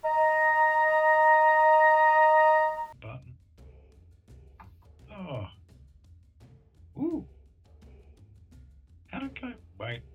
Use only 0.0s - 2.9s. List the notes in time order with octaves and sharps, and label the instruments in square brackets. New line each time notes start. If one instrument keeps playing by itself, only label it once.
[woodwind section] D#5 A#5